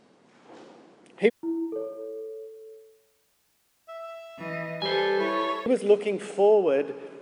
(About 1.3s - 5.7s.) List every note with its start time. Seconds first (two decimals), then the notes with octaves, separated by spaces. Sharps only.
1.43 E4
1.72 A4 C#5
3.88 E5
4.38 E3 D#5
4.82 G3 A4 B4 C5 G#5
5.20 E4 C#5